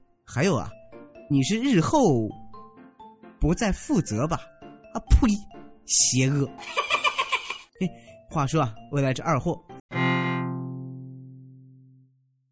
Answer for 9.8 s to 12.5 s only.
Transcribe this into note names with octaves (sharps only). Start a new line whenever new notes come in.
C3 F3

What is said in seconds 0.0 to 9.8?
还有啊。”你是日后不再负责吧？啊呸！邪恶。嘿，话说啊，未来这二货